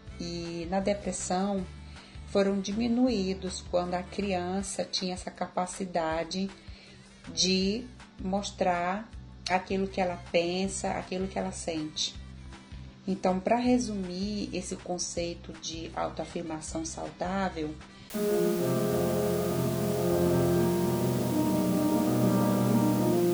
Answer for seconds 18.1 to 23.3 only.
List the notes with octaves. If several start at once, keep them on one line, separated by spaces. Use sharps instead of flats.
G#3
F3
G#3
C3
G#3
F2
G#3
F3
F3
C3
G#3
G#3
F3
F2
C3
F3
A#3
G3
B2
B2
A#3
D#4
G3
G3
D#4
A#3
B2
G3
A#3
B2
A#3
D#4
F3
F3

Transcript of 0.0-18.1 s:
e na depressão foram diminuídos quando a criança tinha essa capacidade de mostrar aquilo que ela pensa, aquilo que ela sente. Então, para resumir esse conceito de autoafirmação saudável,